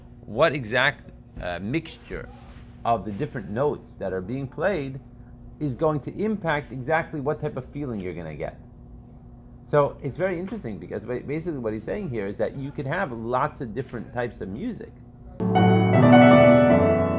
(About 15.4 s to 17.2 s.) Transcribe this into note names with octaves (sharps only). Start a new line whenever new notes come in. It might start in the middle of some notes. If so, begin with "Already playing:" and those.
Already playing: A1 A2 F#3 A3
A1 A2 F#3 A3 F#5
E1 E2 B2 E5
D5
F#5
E5
E1 E2 B2 D5
F#2 E3 A3 E5